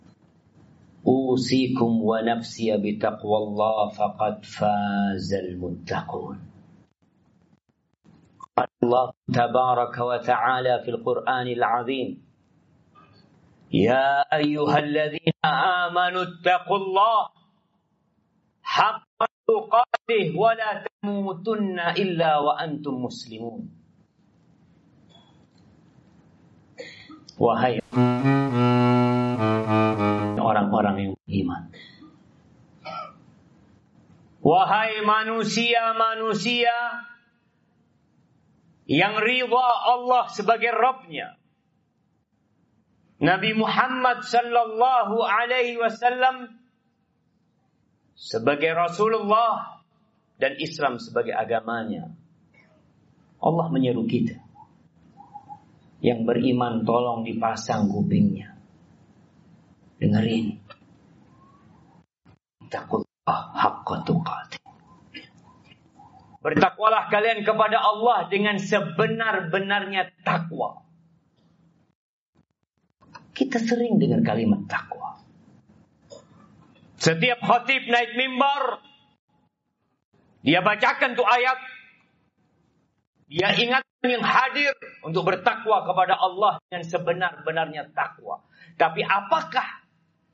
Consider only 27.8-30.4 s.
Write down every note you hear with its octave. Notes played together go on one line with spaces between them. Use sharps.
B2
C#3
B2
A2
A2
G#2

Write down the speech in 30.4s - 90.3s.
orang-orang yang beriman. Wahai manusia-manusia Yang ridha Allah sebagai Rabbnya Nabi Muhammad sallallahu alaihi wasallam sebagai Rasulullah dan Islam sebagai agamanya. Allah menyeru kita. Yang beriman tolong dipasang kupingnya. Dengerin. Takullah haqqa tuqatih. Bertakwalah kalian kepada Allah dengan sebenar-benarnya takwa. Kita sering dengar kalimat takwa. Setiap khatib naik mimbar, dia bacakan tuh ayat. Dia ingatkan yang hadir untuk bertakwa kepada Allah dengan sebenar-benarnya takwa. Tapi apakah